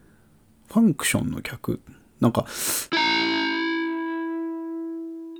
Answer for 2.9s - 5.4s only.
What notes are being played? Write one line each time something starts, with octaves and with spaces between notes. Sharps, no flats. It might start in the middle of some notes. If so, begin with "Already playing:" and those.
E4 A#5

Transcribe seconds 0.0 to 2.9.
function の逆。なんか、